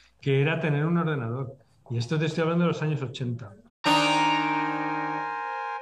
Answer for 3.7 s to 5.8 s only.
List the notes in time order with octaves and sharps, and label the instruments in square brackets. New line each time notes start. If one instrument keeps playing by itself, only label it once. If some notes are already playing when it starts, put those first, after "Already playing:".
[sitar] D#3 D4 D#4 [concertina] A#4 C5 G#5 [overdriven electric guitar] A#5